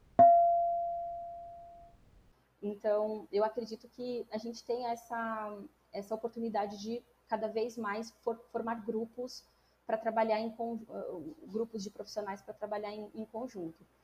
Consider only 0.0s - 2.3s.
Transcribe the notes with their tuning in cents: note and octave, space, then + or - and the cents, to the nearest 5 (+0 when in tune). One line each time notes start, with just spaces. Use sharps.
F5 -30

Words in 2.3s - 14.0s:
Então, eu acredito que a gente tem essa, essa oportunidade de cada vez mais for, formar grupos para trabalhar em uh, grupos de profissionais para trabalhar em, em, conjunto.